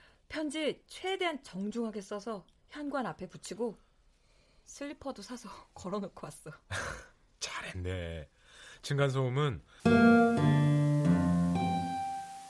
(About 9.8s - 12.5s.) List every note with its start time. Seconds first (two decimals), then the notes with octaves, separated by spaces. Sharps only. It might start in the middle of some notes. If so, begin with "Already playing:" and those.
9.85 A#3
10.37 D3
11.05 F2
11.55 G5